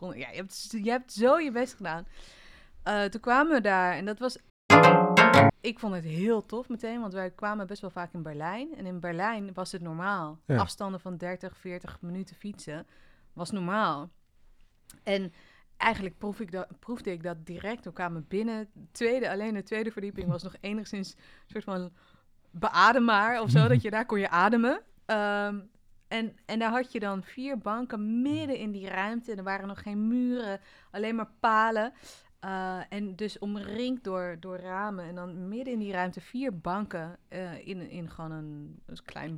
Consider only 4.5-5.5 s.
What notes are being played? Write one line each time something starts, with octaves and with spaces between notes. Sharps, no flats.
E3 D4 F4 G#4
F3 F#3 C5
A3 A#3 F4 C5 C#5
A2 C#3 C#4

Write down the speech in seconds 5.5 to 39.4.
Ik vond het heel tof meteen, want wij kwamen best wel vaak in Berlijn. En in Berlijn was het normaal. Ja. Afstanden van 30, 40 minuten fietsen was normaal. En eigenlijk proef ik dat, proefde ik dat direct. We kwamen binnen. Tweede, alleen de tweede verdieping was nog enigszins een soort van beademaar of zo. dat je daar kon je ademen. Ehm, en, en daar had je dan vier banken midden in die ruimte. En er waren nog geen muren, alleen maar palen. Eh, en dus omringd door, door ramen. En dan midden in die ruimte vier banken uh, in, in gewoon een, een klein